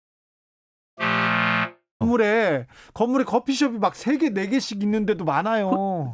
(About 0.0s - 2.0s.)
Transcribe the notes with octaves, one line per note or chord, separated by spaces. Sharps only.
A#2 F3 A3 G4